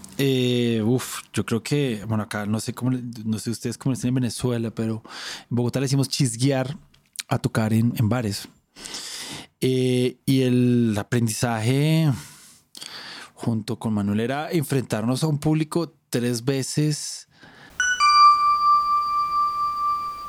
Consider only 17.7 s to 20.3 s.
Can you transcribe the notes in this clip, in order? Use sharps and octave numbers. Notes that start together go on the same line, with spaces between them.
F#6
D6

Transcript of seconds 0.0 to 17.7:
Eh, uf, yo creo que, bueno, acá no sé cómo, no sé ustedes cómo dicen en Venezuela, pero en Bogotá le decimos chisguear a tocar en, en bares. Eh, y el aprendizaje junto con Manuel era enfrentarnos a un público tres veces